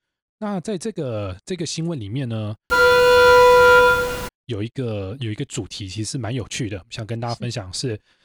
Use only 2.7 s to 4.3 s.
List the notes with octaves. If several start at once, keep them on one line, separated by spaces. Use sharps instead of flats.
B4 F6